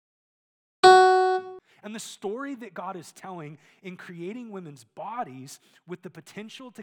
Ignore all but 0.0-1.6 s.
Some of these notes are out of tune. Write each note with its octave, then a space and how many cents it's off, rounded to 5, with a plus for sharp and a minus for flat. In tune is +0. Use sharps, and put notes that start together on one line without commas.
F#4 +10